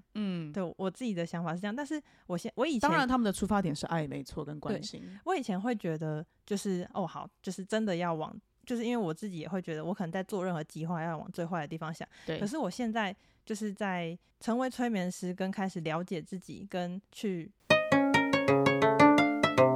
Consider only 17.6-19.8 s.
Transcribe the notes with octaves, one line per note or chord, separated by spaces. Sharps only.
D#5
C#4
A#4
C#5
C#3
C#5
A3
D4
F5
E5
C3